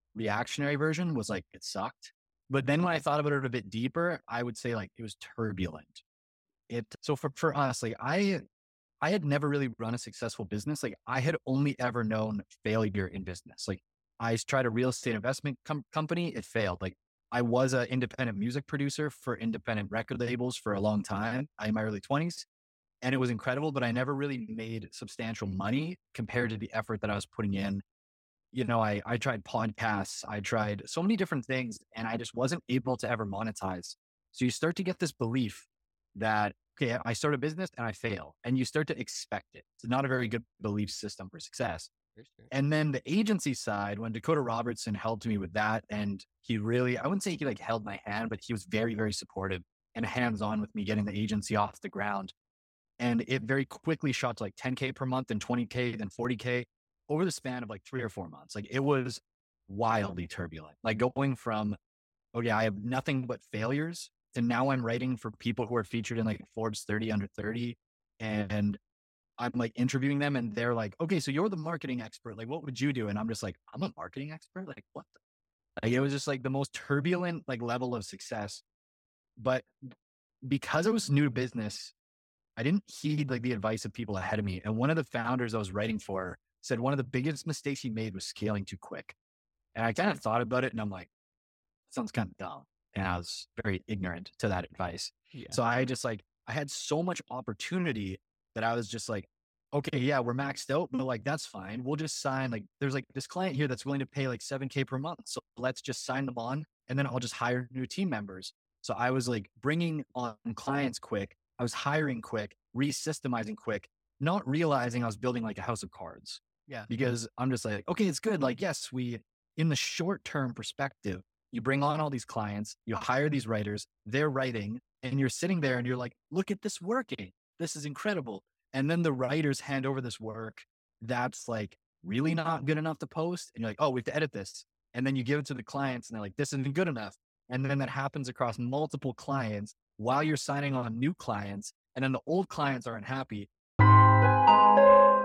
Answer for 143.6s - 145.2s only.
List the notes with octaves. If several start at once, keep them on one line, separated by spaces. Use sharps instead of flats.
G#2 C3 C5 B5
B4 G#5
G#3 A#5
C5 C#5